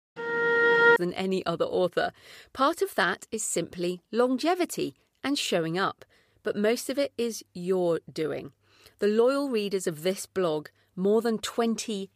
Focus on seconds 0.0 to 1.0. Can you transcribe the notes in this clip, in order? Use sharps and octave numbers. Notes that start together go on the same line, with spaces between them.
A#4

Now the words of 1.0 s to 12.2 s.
than any other author. Part of that is simply longevity and showing up, but most of it is your doing. The loyal readers of this blog, more than 20